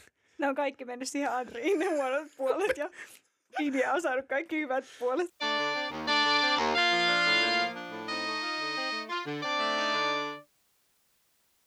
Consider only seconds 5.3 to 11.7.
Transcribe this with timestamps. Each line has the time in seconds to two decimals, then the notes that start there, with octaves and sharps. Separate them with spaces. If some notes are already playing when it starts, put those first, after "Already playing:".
5.40 A3 D4 D5
5.58 D3
5.74 C4
5.91 D#2
6.07 A3 D4 D5
6.24 D3
6.41 C4
6.57 D#2
6.74 A#3 F4 F5
6.90 F3
7.08 D4
7.24 A2
7.41 A#3
7.58 F3
7.75 D4
7.91 A2
8.08 C4 D#4 D#5
8.25 A3
8.42 F4
8.58 D3
8.76 C4
8.92 A3
9.09 F4
9.26 D3
9.42 C4 D4 D5
9.58 A3
9.76 D#4
9.93 D3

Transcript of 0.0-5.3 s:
Ne on kaikki mennyt siihen Andriin, ne huonot puolet ja Pinja on saanut kaikki hyvät puolet.